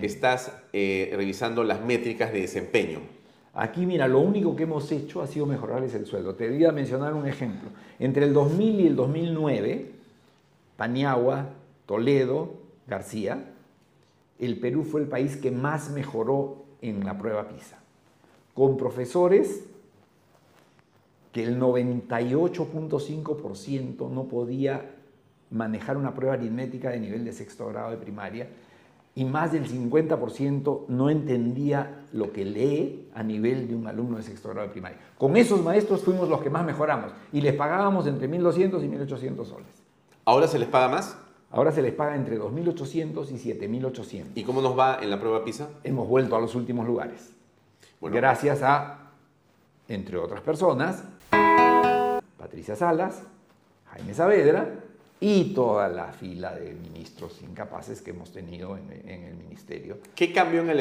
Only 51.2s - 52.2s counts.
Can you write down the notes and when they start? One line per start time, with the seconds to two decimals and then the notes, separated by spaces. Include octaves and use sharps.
51.32 G#3 E4
51.58 B3
51.83 B3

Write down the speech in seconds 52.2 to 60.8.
Patricia Salas, Jaime Saavedra y toda la fila de ministros incapaces que hemos tenido en, en el ministerio. ¿Qué cambió en el